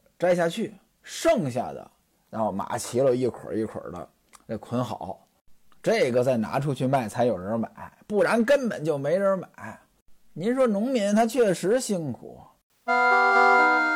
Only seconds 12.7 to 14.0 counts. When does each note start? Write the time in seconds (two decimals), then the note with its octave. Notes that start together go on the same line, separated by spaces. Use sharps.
12.88 B3 F5
13.11 G4
13.34 B3
13.58 D#4